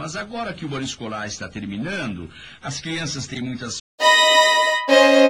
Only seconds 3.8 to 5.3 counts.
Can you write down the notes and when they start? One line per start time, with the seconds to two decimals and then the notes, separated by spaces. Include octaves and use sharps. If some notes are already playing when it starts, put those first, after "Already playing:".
4.00 D#5 B5 A#6
4.90 C#4 C5 D#5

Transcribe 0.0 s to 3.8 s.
mas agora que o ano escolar está terminando, as crianças têm muitas